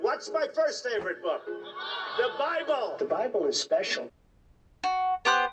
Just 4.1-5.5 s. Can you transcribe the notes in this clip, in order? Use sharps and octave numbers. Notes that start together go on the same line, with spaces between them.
F#4
B3 G4 C5 F#6